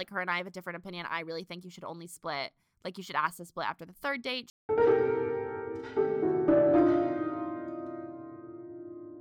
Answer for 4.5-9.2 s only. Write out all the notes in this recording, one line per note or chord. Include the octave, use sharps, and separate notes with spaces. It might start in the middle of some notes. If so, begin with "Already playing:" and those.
A4
A#4
G4 A4
G4 A4
E4 F#4
D4 E4
D#4 F4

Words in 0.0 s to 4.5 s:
like her and I have a different opinion. I really think you should only split. Like you should ask to split after the third date.